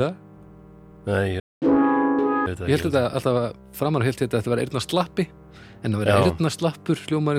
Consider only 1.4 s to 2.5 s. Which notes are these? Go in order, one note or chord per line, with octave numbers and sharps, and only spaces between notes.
C4 C#4 E4 G4 G#4 B4
G#4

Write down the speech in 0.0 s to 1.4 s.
er það nei, ég